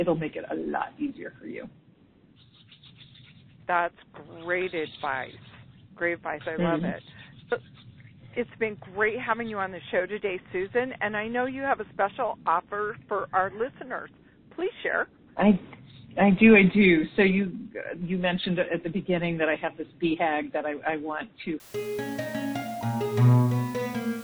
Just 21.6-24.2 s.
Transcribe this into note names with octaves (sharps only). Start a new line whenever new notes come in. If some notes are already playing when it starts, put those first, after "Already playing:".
G#4
C#4
D#4
C#4
F5
A#2
G#4
B2
B3
B3
A#3